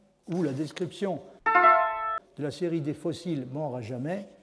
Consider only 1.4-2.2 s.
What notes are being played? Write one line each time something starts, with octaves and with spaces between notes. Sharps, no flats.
A4
F4
E5